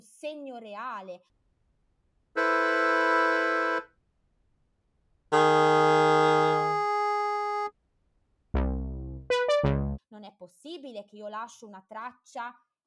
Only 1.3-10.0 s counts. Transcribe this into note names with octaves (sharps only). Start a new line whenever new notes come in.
E4 A4 B4 C5
D#3 G#4
C2
B4
D5
C#2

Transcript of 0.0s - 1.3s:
segno reale.